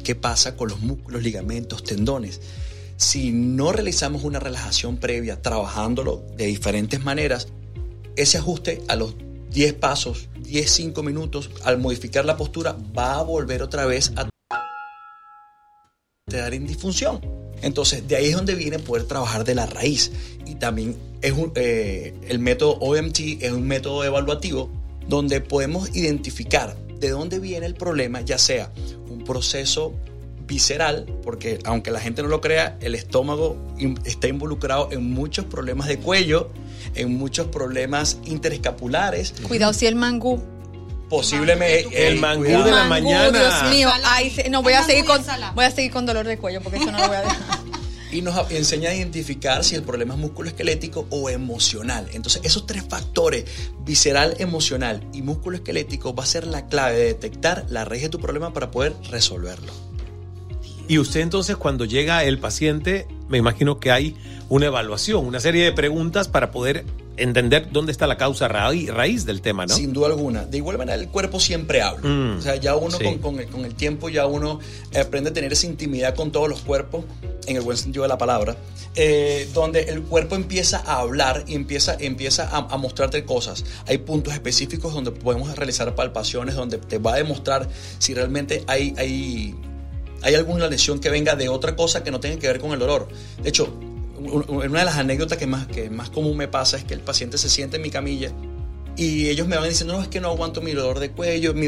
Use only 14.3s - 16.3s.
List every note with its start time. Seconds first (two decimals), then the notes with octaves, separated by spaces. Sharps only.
14.51 G#5 E6 F6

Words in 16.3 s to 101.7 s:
quedar en disfunción. Entonces, de ahí es donde viene poder trabajar de la raíz. Y también es eh, el método OMT es un método evaluativo donde podemos identificar de dónde viene el problema, ya sea un proceso visceral, porque aunque la gente no lo crea, el estómago in- está involucrado en muchos problemas de cuello, en muchos problemas interescapulares. Cuidado si el mangú. Posiblemente El mangú de la Mangú, mañana. Dios mío. Ay, no, voy a seguir con voy a seguir con dolor de cuello porque eso no lo voy a dejar. y nos enseña a identificar si el problema es musculoesquelético o emocional. Entonces, esos tres factores, visceral, emocional y musculoesquelético, va a ser la clave de detectar la raíz de tu problema para poder resolverlo. Y usted entonces cuando llega el paciente, me imagino que hay una evaluación, una serie de preguntas para poder entender dónde está la causa raíz, raíz del tema, ¿no? Sin duda alguna. De igual manera, el cuerpo siempre habla. Mm, o sea, ya uno sí. con, con el, con el tiempo, ya uno aprende a tener esa intimidad con todos los cuerpos, en el buen sentido de la palabra, eh, donde el cuerpo empieza a hablar y empieza, empieza a, a mostrarte cosas. Hay puntos específicos donde podemos realizar palpaciones, donde te va a demostrar si realmente hay, hay, hay alguna lesión que venga de otra cosa que no tenga que ver con el dolor. De hecho, una de las anécdotas que más, que más común me pasa es que el paciente se siente en mi camilla y ellos me van diciendo, no, es que no aguanto mi dolor de cuello, mi